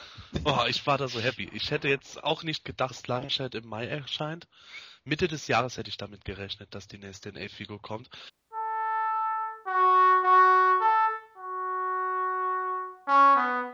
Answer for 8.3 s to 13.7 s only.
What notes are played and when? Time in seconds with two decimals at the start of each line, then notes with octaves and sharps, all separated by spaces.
8.53 A4
9.67 F#4
10.24 F#4
10.81 A4
11.38 F#4
13.08 C#4
13.36 B3